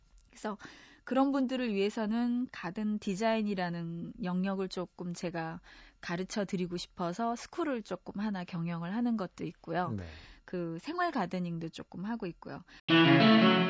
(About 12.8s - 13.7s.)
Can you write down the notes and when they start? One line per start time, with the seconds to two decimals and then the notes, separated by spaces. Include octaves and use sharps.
12.90 E3
13.05 C#3
13.20 A3
13.41 F#3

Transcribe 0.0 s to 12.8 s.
그래서 그런 분들을 위해서는 가든 디자인이라는 영역을 조금 제가 가르쳐 드리고 싶어서 스쿨을 조금 하나 경영을 하는 것도 있고요. 네. 그 생활 가드닝도 조금 하고 있고요.